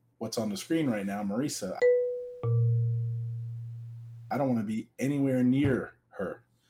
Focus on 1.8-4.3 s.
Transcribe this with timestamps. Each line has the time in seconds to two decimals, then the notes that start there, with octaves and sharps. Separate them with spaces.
1.82 B4
2.43 A#2